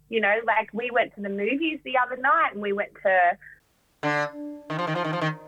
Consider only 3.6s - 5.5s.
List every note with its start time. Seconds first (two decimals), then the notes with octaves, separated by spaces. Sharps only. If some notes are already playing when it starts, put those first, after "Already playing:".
4.03 D3
4.70 D#3
4.79 F3
4.87 D#3
4.95 F3
5.04 D#3
5.13 F3
5.21 D#3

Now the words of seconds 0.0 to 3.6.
you know, like we went to the movies the other night and we went to